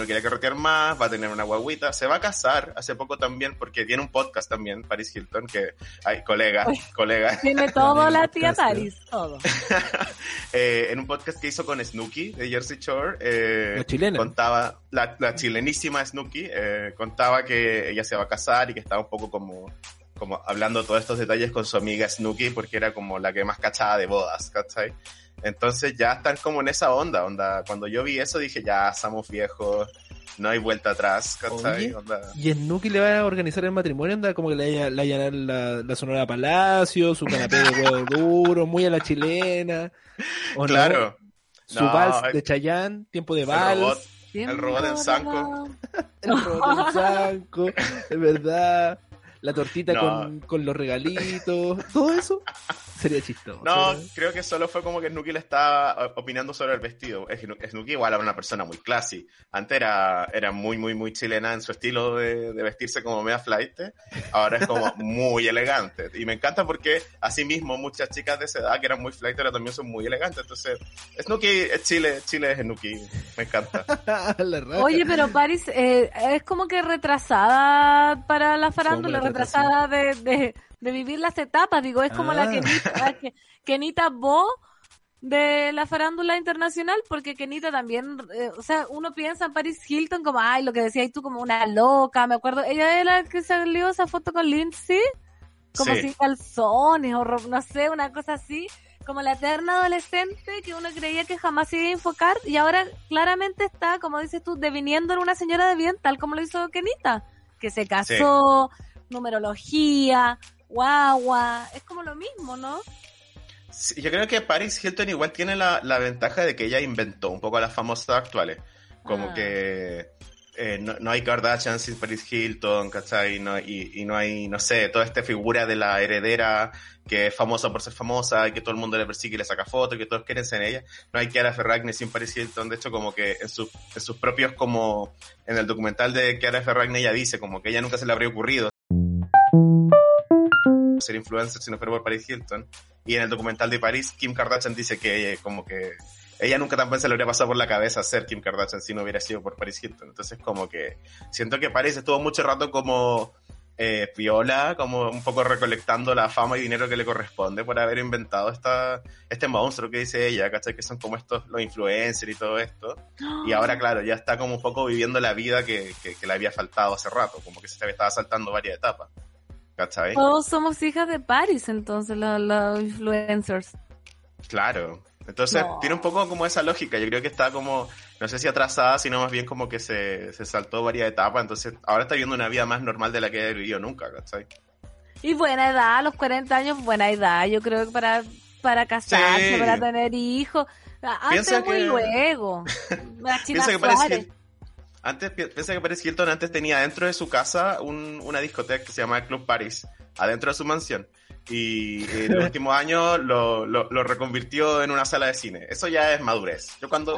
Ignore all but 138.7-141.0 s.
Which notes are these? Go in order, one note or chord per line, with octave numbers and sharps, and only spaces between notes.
F2
G5
E3
D5
E4
F6
C4